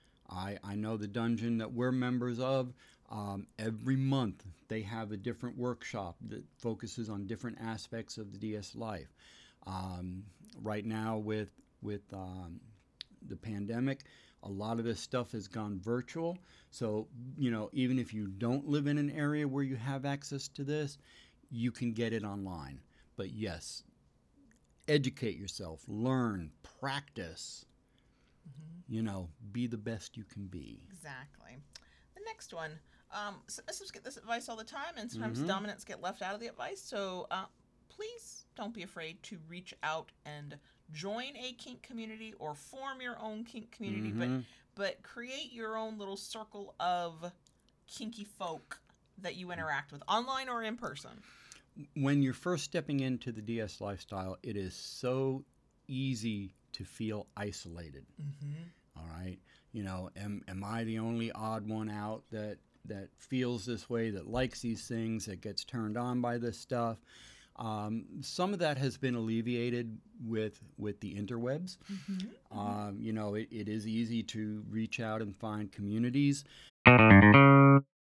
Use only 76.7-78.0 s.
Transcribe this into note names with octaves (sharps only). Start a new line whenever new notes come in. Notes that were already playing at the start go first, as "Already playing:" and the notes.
B2
A2
G2
G#2
C#3